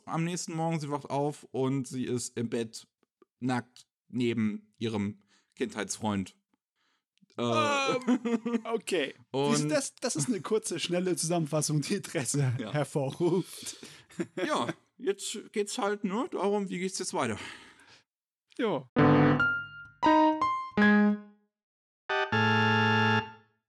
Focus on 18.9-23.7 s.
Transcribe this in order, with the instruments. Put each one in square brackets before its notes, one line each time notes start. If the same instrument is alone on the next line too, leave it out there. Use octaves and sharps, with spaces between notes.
[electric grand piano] G#1 D3 B3
F6
D#4 A#5 B5
C6
G#3 G#6
[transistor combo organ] G4 D#5 F#5 A5
A2 G#4 A5 F6